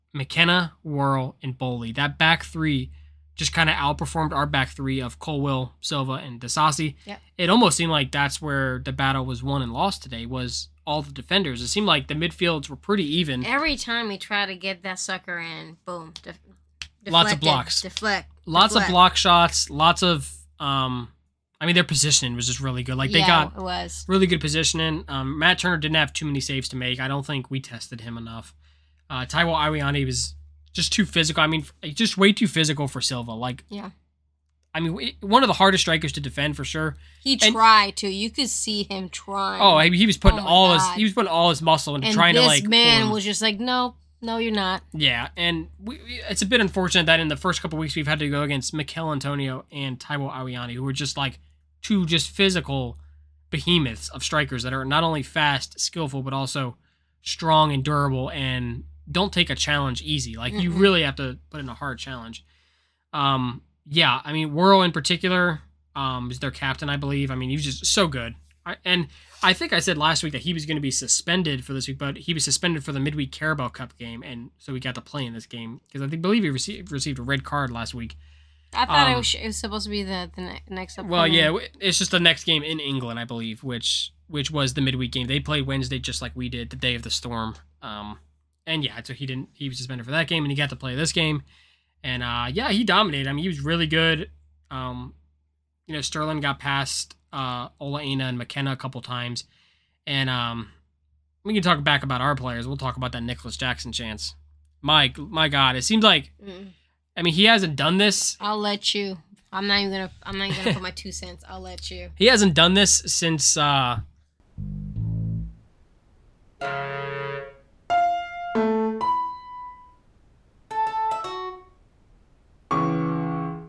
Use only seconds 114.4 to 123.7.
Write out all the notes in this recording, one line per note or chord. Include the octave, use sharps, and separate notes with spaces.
G1
A1
C#3 F3 A3 C#5 F5
F5
A3
B5
A4
A4
E5
F#4
C#2 E3 C#4 C#6 D6